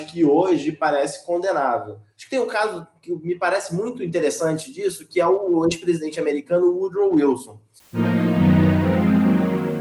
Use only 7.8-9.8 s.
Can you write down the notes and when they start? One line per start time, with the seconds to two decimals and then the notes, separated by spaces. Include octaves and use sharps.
7.92 A2 F3 A#3 D#4
8.34 F#2 D#3 F#3 B3 D#4
8.78 F3 G#3 C4
9.20 D#3 F#3 A#3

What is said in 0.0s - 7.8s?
que hoje parece condenável. Acho que tem um caso que me parece muito interessante disso, que é o ex-presidente americano Woodrow Wilson.